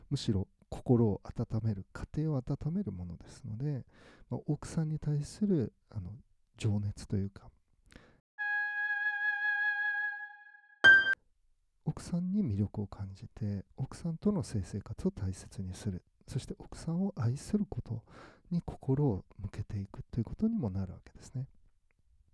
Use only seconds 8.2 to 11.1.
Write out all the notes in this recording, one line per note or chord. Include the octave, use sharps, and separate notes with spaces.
G#5
G6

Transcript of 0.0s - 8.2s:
むしろ心を温める家庭を温めるものですので、まあ、奥さんに対するあの情熱というか